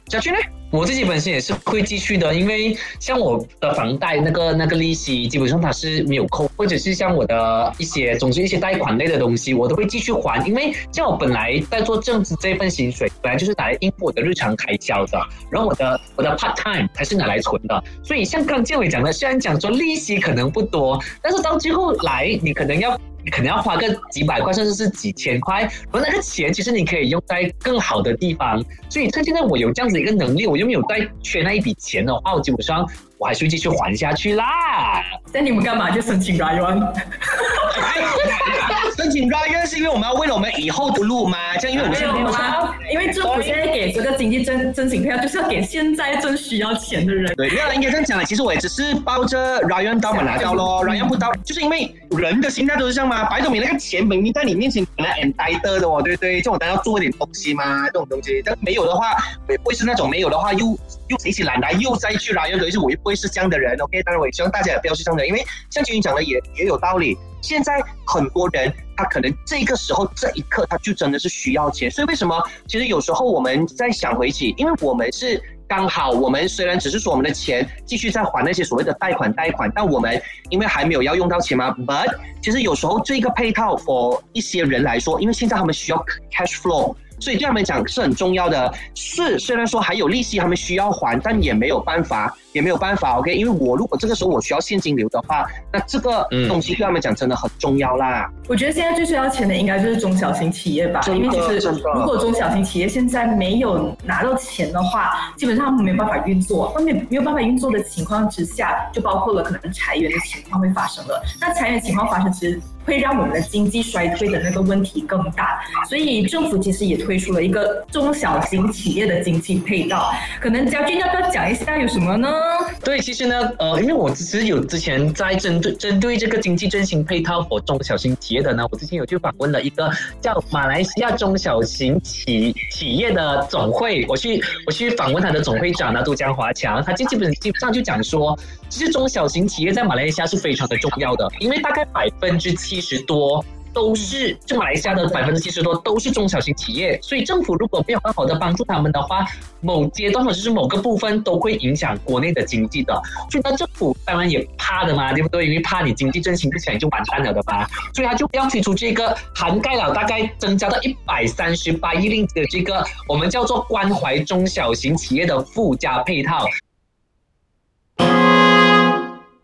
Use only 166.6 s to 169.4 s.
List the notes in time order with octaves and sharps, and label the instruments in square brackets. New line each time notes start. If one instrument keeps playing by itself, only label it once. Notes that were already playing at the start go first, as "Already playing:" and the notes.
[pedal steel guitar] F3 B3 C#4 [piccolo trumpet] G#4 [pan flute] C6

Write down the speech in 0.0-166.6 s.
小军呢？我自己本身也是会继续的，因为像我的房贷那个那个利息，基本上它是没有扣，或者是像我的一些，总之一些贷款类的东西，我都会继续还。因为像我本来在做正职这份薪水，本来就是拿来应付我的日常开销的，然后我的我的 part time 还是拿来存的。所以像刚建伟讲的，虽然讲说利息可能不多，但是到最后来，你可能要。可能要花个几百块，甚至是几千块，而那个钱其实你可以用在更好的地方。所以趁现在我有这样子一个能力，我又没有再缺那一笔钱的话，我基本上我还是会继续还下去啦。那你们干嘛就申请 Ryan？申请 Ryan 是因为我们要为了我们以后的路吗？这样因为我们现在没有吗？因为政府现在给这个经济征征请票，就是要给现在正需要钱的人。对，没有应该这样讲其实我也只是抱着 Ryan 到嘛拿掉咯，Ryan 不到，就是因为人的心态都是这样嘛。白总，你那个钱明明在你面前可能 and 呆的哦，对不对？这种当然要做一点东西嘛，这种东西。但没有的话，也不会是那种没有的话又 又提起懒来又再去 Ryan 等于，是我又不会是这样的人。OK，当然我也希望大家也不要是这样的，因为像君君讲的也也有道理。现在很多人他可能这个时候这一刻他就真的是需要钱，所以为什么？其实有时候我们在想回起，因为我们是。刚好我们虽然只是说我们的钱继续在还那些所谓的贷款贷款，但我们因为还没有要用到钱嘛。But 其实有时候这个配套，for 一些人来说，因为现在他们需要 cash flow。所以对他们讲是很重要的，是虽然说还有利息他们需要还，但也没有办法，也没有办法，OK？因为我如果这个时候我需要现金流的话，那这个东西对他们讲真的很重要啦。我觉得现在最需要钱的应该就是中小型企业吧，因为其实如果中小型企业现在没有拿到钱的话，基本上他们没有办法运作，他们没有办法运作的情况之下，就包括了可能裁员的情况会发生了。那裁员情况发生，其实。会让我们的经济衰退的那个问题更大，所以政府其实也推出了一个中小型企业的经济配套。可能嘉俊要不要讲一下有什么呢？对，其实呢，呃，因为我其实有之前在针对针对这个经济振兴配套和中小型企业的呢，我之前有去访问了一个叫马来西亚中小型企企业的总会，我去我去访问他的总会长呢，都江华强，他就基本基本上就讲说，其实中小型企业在马来西亚是非常的重要的，因为大概百分之。七十多都是就马来西亚的百分之七十多都是中小型企业，所以政府如果没有很好的帮助他们的话，某阶段或者是某个部分都会影响国内的经济的。所以呢，政府当然也怕的嘛，对不对？因为怕你经济振兴不起来就完蛋了的嘛，所以他就要推出这个涵盖了大概增加到一百三十八亿令的这个我们叫做关怀中小型企业的附加配套。